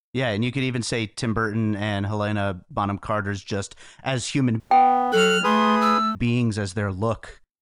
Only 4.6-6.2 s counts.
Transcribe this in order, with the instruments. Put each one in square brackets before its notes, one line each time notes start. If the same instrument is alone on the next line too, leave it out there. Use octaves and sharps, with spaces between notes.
[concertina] B3 [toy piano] G5
[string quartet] F#3 F6 [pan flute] A4 [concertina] F#6
[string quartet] A3 [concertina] G#4 B4 D#6 [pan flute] C6
[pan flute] E6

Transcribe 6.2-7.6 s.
beings as their look.